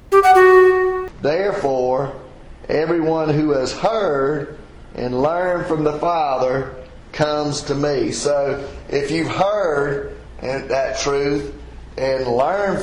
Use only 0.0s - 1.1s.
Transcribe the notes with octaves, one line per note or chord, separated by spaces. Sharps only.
G4
F#5
F#4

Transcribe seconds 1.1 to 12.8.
Therefore, everyone who has heard and learned from the Father comes to me. So if you've heard that truth and learned